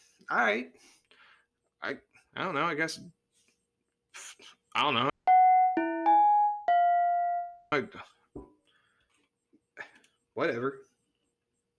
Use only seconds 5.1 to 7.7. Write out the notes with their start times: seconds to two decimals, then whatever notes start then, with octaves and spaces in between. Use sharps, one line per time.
5.27 F#5
5.77 E4
6.06 G#5
6.68 F5